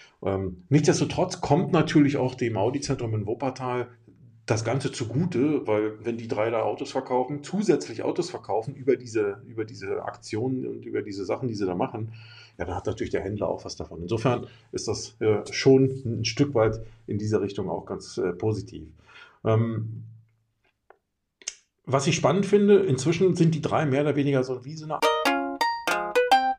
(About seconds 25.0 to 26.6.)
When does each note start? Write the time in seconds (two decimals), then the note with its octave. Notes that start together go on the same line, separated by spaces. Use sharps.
25.02 A#4 D5 D#5
25.25 C#4 F4
25.61 A#5
25.87 F3 G#3
26.15 B4
26.31 C4 G5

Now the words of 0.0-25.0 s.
Ähm, nichtsdestotrotz kommt natürlich auch dem Audi-Zentrum in Wuppertal das Ganze zugute, weil wenn die drei da Autos verkaufen, zusätzlich Autos verkaufen über diese, über diese Aktionen und über diese Sachen, die sie da machen, ja, dann hat natürlich der Händler auch was davon. Insofern ist das äh, schon ein Stück weit in dieser Richtung auch ganz äh, positiv. Ähm, was ich spannend finde, inzwischen sind die drei mehr oder weniger so wie so eine